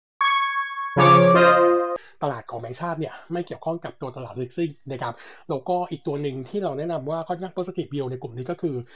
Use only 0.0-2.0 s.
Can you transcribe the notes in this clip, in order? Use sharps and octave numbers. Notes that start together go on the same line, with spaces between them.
C#6 G#6
C#3 F3 C#5 D6
F4 C5 D#5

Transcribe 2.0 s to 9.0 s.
ตลาดของแบงก์ชาติเนี่ยไม่เกี่ยวข้องกับตัวตลาดลิกซิ่งนะครับแล้วก็อีกตัวหนึ่งที่เราแนะนำว่าก็ยังโพสิทีฟวิวในกลุ่มนี้ก็คือ